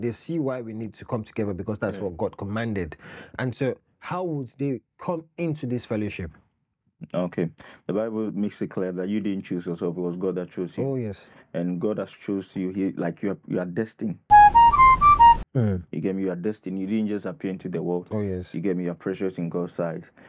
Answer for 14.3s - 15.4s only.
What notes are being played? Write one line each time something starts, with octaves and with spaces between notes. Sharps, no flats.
G#5
A#5
D6
C6
D6
A#5